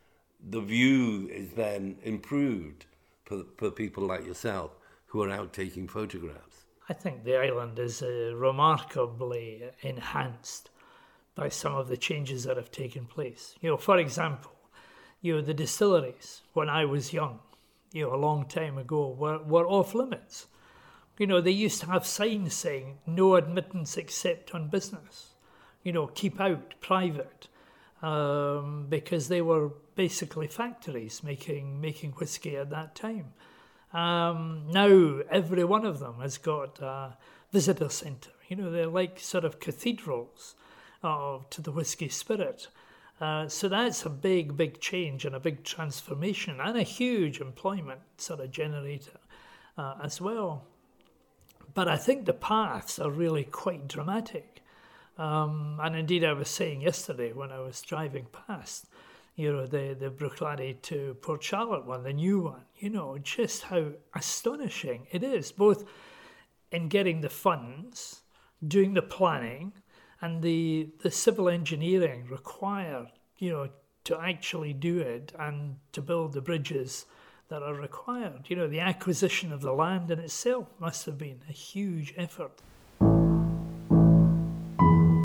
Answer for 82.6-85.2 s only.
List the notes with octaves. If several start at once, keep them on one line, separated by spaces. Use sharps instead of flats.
A1 A2 E3
A1 A2 E3
F#1 E2 E3 B5